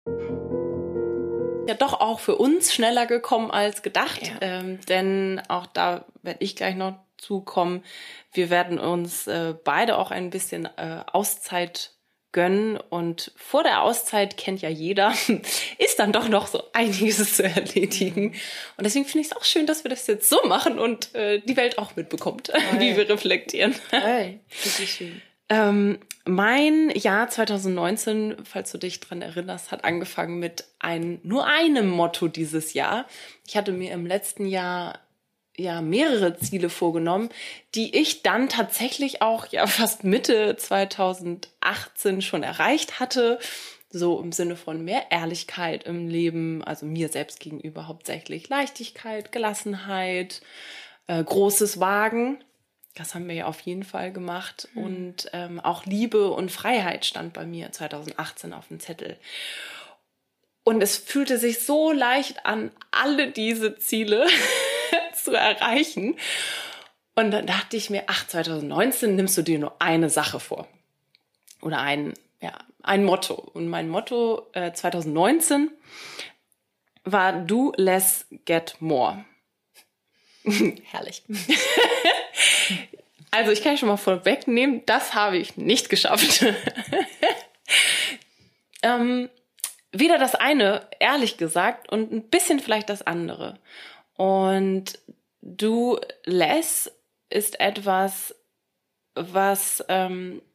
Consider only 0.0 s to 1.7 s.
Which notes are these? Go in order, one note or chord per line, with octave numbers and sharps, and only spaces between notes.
F1 A#4
F1
F2 B4
F1
F2 A#4
F2
A#4
F1 B4